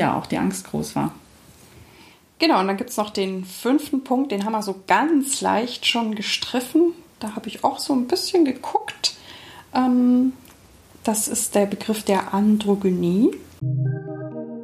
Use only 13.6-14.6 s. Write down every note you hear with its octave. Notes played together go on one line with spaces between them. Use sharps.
C3 D#3
G4
D#4
A#3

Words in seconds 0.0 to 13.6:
ja, auch die Angst groß war. Genau, und dann gibt es noch den fünften Punkt, den haben wir so ganz leicht schon gestriffen. Da habe ich auch so ein bisschen geguckt. Ähm, das ist der Begriff der Androgynie,